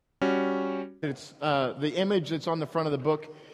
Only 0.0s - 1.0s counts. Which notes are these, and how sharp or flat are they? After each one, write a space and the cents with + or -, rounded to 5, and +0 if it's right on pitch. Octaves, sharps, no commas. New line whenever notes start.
G3 +0 C#4 +0 F#4 +0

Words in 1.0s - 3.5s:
It's, uh, the image that's on the front of the book